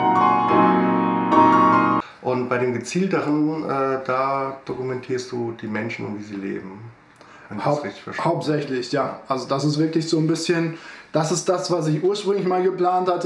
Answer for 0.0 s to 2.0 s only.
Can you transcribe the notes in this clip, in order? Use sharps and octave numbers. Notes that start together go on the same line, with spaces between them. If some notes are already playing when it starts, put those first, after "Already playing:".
Already playing: A#2 F#3 C4 D#4 F5 F#5 A#5
C#6
G#5 C6
A#2 F#3 C4 D#4 G#5 C6
A#2 F#3 C4 D#4 A#5 C#6
C#6 F6
C6 D#6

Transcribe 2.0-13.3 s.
und bei dem gezielteren, äh, da dokumentierst du die Menschen und wie sie leben. Haupt, hauptsächlich, ja. Also das ist wirklich so ein bisschen, das ist das, was ich ursprünglich mal geplant hatte.